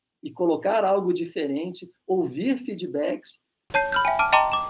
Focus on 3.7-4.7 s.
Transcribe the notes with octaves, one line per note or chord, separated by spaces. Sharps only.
C#5 A5 G6 C7
B5 F6 G6
E5 G5 G#5
A5 D6 F6 D7
D#5 G5 A5 A#5 C6 D6
D6 E7